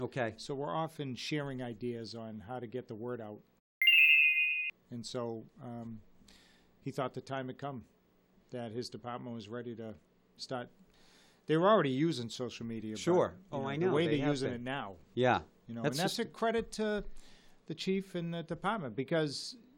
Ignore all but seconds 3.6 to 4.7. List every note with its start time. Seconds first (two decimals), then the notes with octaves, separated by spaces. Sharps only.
3.82 C7
3.87 F7
3.93 E7
3.98 D#7